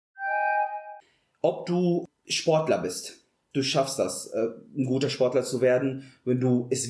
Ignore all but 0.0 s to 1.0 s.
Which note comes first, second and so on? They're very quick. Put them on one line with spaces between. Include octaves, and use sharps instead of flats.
G6 G5 D#5 G#5